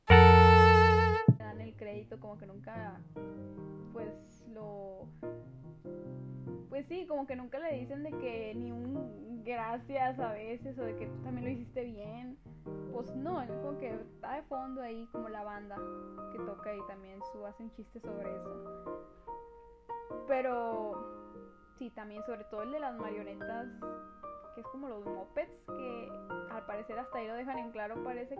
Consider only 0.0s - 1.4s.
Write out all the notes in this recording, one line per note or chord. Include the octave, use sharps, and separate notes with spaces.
F2 A4 A#4 F#5 A5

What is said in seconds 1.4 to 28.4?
dan el crédito como que nunca pues lo pues sí como que nunca le dicen de que ni un gracias a veces o de que tú también lo hiciste bien pues no, es como que está de fondo ahí como la banda que toca y también su hacen chistes sobre eso. Pero sí, también sobre todo el de las marionetas, que es como los mopeds, que al parecer hasta ahí lo dejan en claro, parece